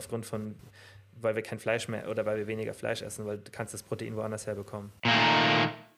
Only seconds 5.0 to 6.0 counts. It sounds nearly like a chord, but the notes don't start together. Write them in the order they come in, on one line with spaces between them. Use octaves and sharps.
A#2 A#3 A3 D#3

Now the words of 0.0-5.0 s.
aufgrund von weil wir kein Fleisch mehr oder weil wir weniger Fleisch essen, weil du kannst das Protein woanders herbekommen.